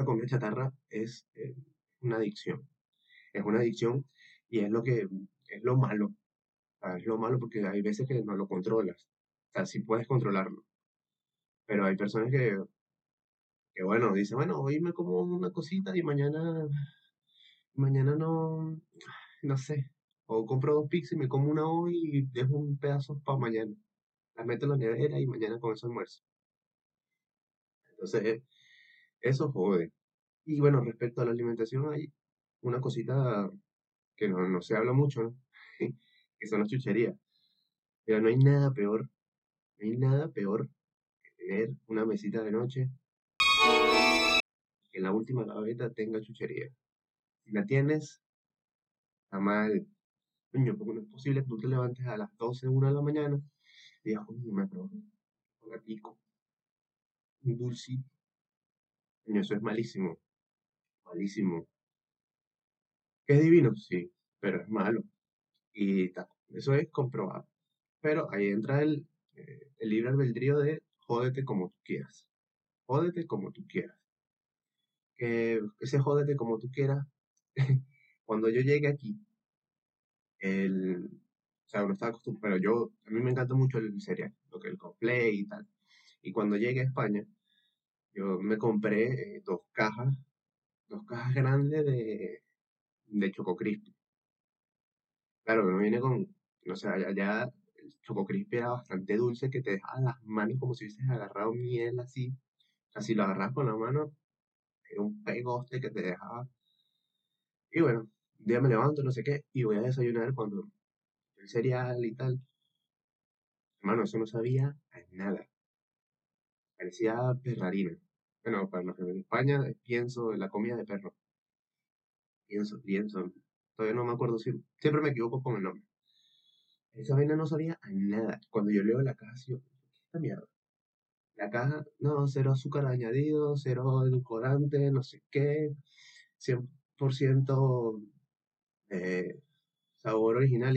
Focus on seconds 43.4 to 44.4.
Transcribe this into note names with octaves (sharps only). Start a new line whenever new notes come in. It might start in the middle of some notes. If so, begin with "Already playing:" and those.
Already playing: C#6 D#6
A#3 D#4 F#4 A4
B3 E4 A4 D6 E6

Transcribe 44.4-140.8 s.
que en la última gaveta tenga chuchería. Si la tienes, está mal. Coño, porque no es posible que tú te levantes a las 12, una de la mañana y digas, coño, me un un dulcito. Coño, eso es malísimo, malísimo. ¿Que es divino? Sí, pero es malo. Y eso es comprobado. Pero ahí entra el, eh, el libre albedrío de jódete como tú quieras. Jódete como tú quieras. Que ese jódete como tú quieras, cuando yo llegue aquí, el, o sea, uno está acostumbrado, pero yo, a mí me encanta mucho el cereal, lo que el Complay y tal. Y cuando llegué a España, yo me compré eh, dos cajas, dos cajas grandes de, de Choco Crispy. Claro, no viene con, o sea, allá el Choco Crispy era bastante dulce que te dejaba las manos como si hubieses agarrado miel así. Así lo agarras con la mano, era un pegoste que te dejaba. Y bueno, día me levanto, no sé qué, y voy a desayunar cuando el cereal y tal. Hermano, eso no sabía a nada. Parecía perrarina. Bueno, para los que en España pienso en la comida de perro. Pienso, pienso. Todavía no me acuerdo si... Siempre me equivoco con el nombre. Esa vaina no sabía a nada. Cuando yo leo la caja, yo, ¿qué es esta mierda? La caja, no, cero azúcar añadido, cero edulcorante, no sé qué, 100% eh, sabor original.